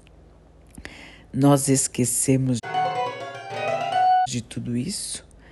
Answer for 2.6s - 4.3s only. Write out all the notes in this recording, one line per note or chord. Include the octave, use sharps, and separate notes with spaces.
D#3 F#3 A3 F#5
F#5
C5
B4
C#5
F5
G5
D3 G3 B3 D#5
E5
F5
F#5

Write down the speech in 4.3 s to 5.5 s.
de tudo isso,